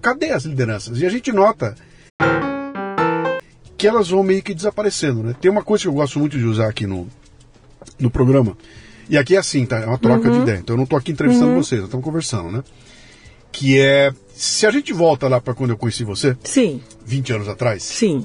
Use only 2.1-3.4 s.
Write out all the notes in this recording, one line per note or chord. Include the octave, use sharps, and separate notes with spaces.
D2 A2 E3 A#4 C5 F6
C#4
G3
E3 A#4 A5 E6
C5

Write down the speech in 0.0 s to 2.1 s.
Cadê as lideranças? E a gente nota